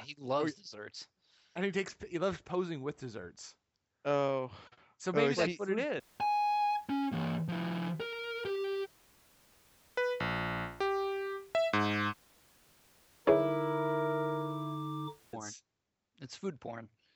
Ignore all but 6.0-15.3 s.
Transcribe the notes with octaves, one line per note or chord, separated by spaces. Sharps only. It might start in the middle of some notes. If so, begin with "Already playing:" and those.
G#5
C#4
E3 A#3
F3 E4
A#4
G4
B4
A#1
G4
E5
G#2
D3 D#4 E4 G#4 A#4 B4 C#5 D6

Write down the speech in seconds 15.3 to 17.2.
porn. It's food porn.